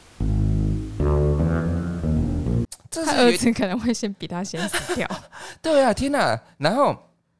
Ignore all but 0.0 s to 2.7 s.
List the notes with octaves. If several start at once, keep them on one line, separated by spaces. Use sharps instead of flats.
G#1
D2
E2
F2
D#2
E1
A#1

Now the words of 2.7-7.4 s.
他儿子可能会先比他先死掉。对啊，天哪！然后